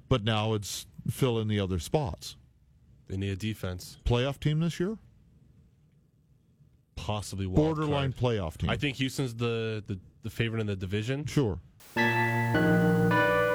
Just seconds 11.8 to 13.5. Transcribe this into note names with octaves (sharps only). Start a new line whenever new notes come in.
A#2 A5 G#6 B6
A#1 D#3 F#6
B4 D5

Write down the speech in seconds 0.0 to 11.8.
But now it's fill in the other spots. They need a defense. Playoff team this year? Possibly wild Borderline card. playoff team. I think Houston's the, the, the favorite in the division, Sure.